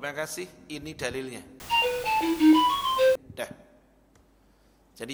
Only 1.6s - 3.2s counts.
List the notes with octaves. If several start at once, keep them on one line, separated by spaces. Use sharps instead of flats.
A#5
B4
A5
E4
D#4
B5
C#6
C6
C5